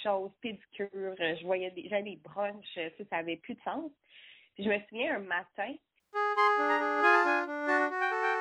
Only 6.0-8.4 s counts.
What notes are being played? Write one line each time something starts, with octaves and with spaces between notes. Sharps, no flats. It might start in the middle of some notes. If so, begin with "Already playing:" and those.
G#4
G#4 C6
D4
A#5
G#4
F4 G#5
A5
D4 G#5
D4
F#4 A5
F#4
G5
A4
G5